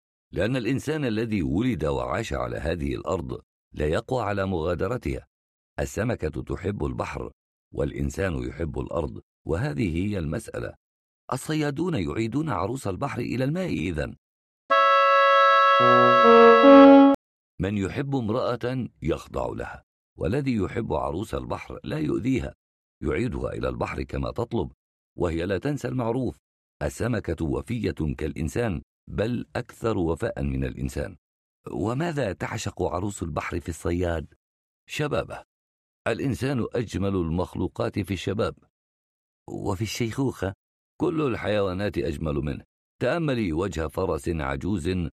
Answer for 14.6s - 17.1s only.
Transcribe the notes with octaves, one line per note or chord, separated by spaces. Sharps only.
C#5 E5
B2
A#3
C#4